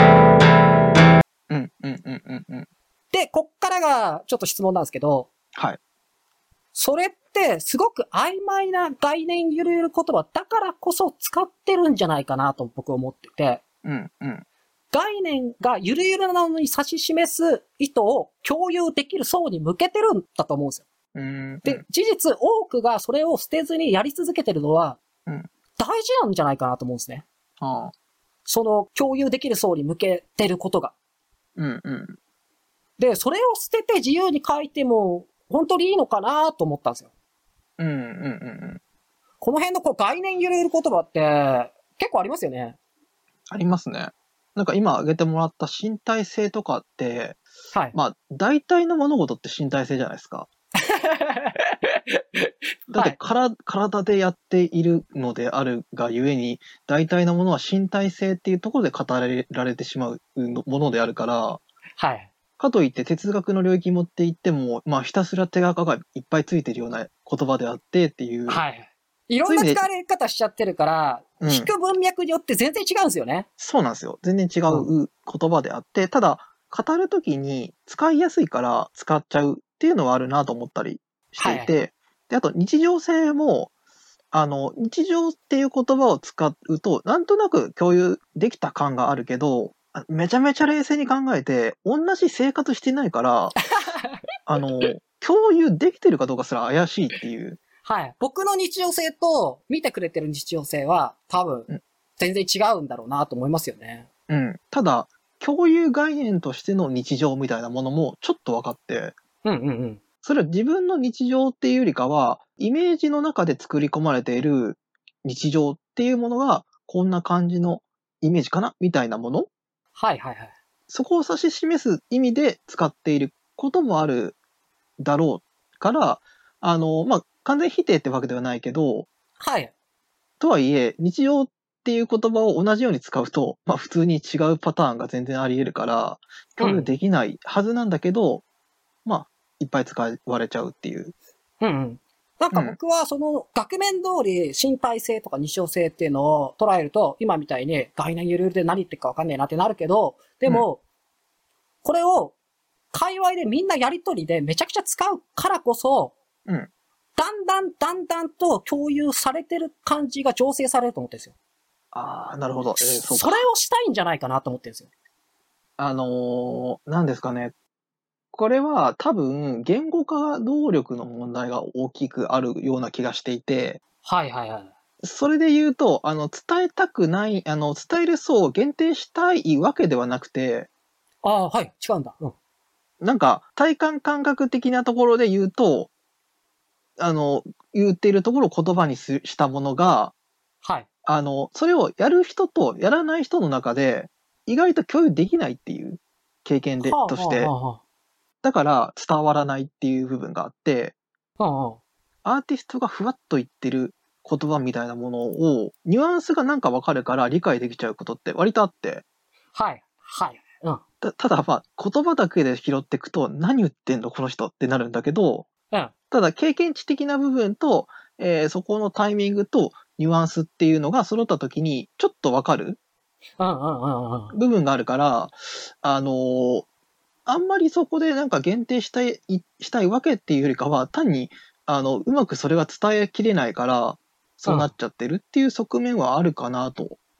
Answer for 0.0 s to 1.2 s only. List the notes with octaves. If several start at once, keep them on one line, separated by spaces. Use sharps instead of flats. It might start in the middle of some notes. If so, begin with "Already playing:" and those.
Already playing: E2 C3 E3 G3 A3 B3
E2 C3 E3
E2 C3 E3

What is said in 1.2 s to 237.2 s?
うんうんうんうんうん。で、こっからがちょっと質問なんですけど、はい。それってすごく曖昧な概念ゆるゆる言葉だからこそ使ってるんじゃないかなと僕は思ってて、うんうん。概念がゆるゆるなのに指し示す意図を共有できる層に向けてるんだと思うんですよ。うん。で、事実多くがそれを捨てずにやり続けてるのはうん、大事なんじゃないかなと思うんですね。ああ。その共有できる層に向けてることが。うんうん。で、それを捨てて自由に書いても本当にいいのかなと思ったんですよ。うんうんうんうん。この辺のこう概念ゆるゆる言葉って結構ありますよね。ありますね。なんか今挙げてもらった身体性とかって、はい。まあ、大体の物事って身体性じゃないですか。だってから、体でやっているのであるがゆえに、大体のものは身体性っていうところで語られてしまうのものであるから、はい。かといって哲学の領域に持っていっても、まあひたすら手がかがいっぱいついてるような言葉であってっていう。はい。いろんな使われ方しちゃってるから、うん聞く文脈によって全然違うんですよね。そうなんですよ。全然違う言葉であって、ただ、語るときに使いやすいから使っちゃうっていうのはあるなと思ったりしていて、で、あと日常性も、あの、日常っていう言葉を使うと、なんとなく共有できた感があるけど、あめちゃめちゃ冷静に考えて、同じ生活してないから、あの、共有できてるかどうかすら怪しいっていう。はい。僕の日常性と見てくれてる日常性は多うん分全然違うんだろうなと思いますよね。うん。ただ、共有概念としての日常みたいなものもちょっと分かって、うんうんうん。それは自分の日常っていうよりかは、イメージの中で作り込まれている日常っていうものが、こんな感じのイメージかな？みたいなもの？はいはいはい。そこを指し示す意味で使っていることもあるだろうから、あの、まあ、完全否定ってわけではないけど、はい。とはいえ、日常っていう言葉を同じように使うと、まあ普通に違うパターンが全然あり得るから、共有できないはずなんだけど、まあ、いっぱい使われちゃうっていう。うんうん。なんか僕はその額面通り身体性とか日常性っていうのを捉えると、今みたいに概念ゆるゆるで何言ってるかわかんねえなってなるけど、でも、これを界隈でみんなやりとりでめちゃくちゃ使うからこそ、うんだんだんだんだんと共有されてる感じが醸成されると思ってるんですよ。ああ、なるほど。えーそうそか。れをしたいんじゃないかなと思ってるんですよ。あのー、何ですかね。これは多分、言語化能力の問題が大きくあるような気がしていて、はいはいはい。それで言うと、あの、伝えたくない、あの、伝える層を限定したいわけではなくて、ああ、はい。違うんだ。うん。なんか、体感感覚的なところで言うと、あの、言っているところを言葉にすしたものが、はい。あの、それをやる人とやらない人の中で、意外と共有できないっていう経験で、はあとしては、あはだから伝わらないっていう部分があって、アーティストがふわっと言ってる言葉みたいなものを、ニュアンスがなんかわかるから理解できちゃうことって割とあって、はい。はい。うん。たただまあ、言葉だけで拾っていくと、何言ってんのこの人ってなるんだけど、うん。ただ経験値的な部分と、えーそこのタイミングとニュアンスっていうのが揃った時に、ちょっとわかる。部分があるから、あのーあんまりそこでなんか限定したい、いしたいわけっていうよりかは、単に、あの、うまくそれが伝えきれないから、そうなっちゃってるっていう側面はあるかなと。